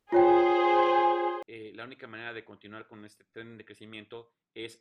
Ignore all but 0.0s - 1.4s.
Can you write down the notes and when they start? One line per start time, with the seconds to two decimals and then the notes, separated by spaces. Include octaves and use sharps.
0.12 F4 G#4 C5 C#5 G5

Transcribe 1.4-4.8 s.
eh, la única manera de continuar con este tren de crecimiento es